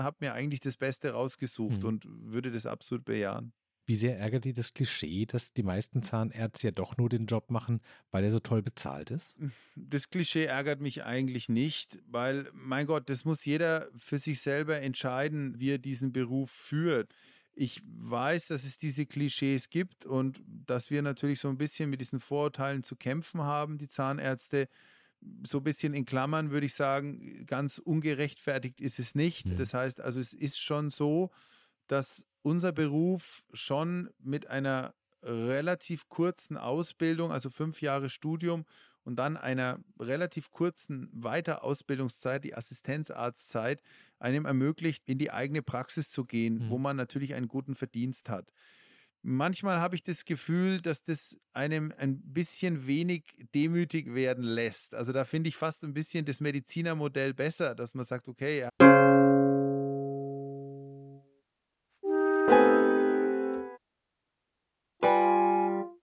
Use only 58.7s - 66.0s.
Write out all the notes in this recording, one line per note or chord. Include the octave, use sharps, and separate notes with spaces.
C#3 C5
D#4 G4
A3 B3 C4 A4 B4 G#5
G3 F4 B4 G#5